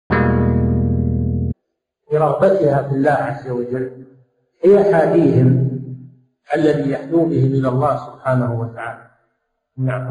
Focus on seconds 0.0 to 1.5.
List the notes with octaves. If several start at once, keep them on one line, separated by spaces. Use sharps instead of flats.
E2 B2 E3 G3 G#3 A#3